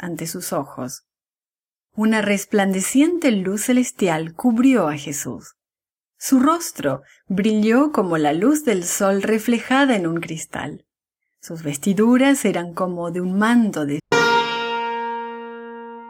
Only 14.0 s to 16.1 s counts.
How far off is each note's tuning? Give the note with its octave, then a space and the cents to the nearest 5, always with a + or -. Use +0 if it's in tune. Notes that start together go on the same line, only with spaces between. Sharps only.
A#3 +0 A#4 +0